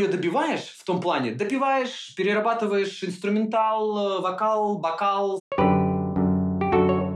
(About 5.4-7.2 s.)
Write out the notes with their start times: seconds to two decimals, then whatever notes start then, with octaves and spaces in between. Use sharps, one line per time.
5.52 C#5
5.58 F#2 D3 G4 B4
6.16 F#2 D3
6.61 G4
6.72 F#2 D3 F#4 A4
6.89 C#5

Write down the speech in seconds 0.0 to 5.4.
ее добиваешь в том плане, добиваешь, перерабатываешь инструментал, э, вокал, бокал,